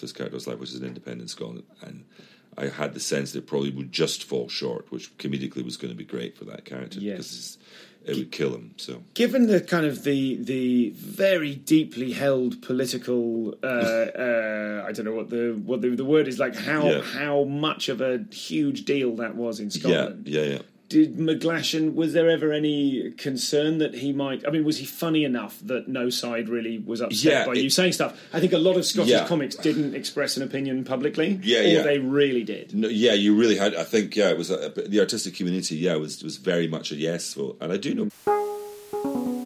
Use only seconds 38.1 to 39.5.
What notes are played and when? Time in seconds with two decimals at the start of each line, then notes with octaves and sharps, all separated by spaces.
38.27 G#4
38.93 G#4
39.05 C#4
39.15 B3
39.26 B3